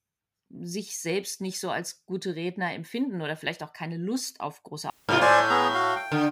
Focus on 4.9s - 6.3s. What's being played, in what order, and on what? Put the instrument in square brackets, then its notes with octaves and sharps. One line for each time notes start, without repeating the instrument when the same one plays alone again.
[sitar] G#2 C3 F4
[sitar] A2 [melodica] C5 D5 G#5
[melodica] B3 G#4 A#5
F#4 F5
G5
[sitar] D3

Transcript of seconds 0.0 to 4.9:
sich selbst nicht so als gute Redner empfinden oder vielleicht auch keine Lust auf große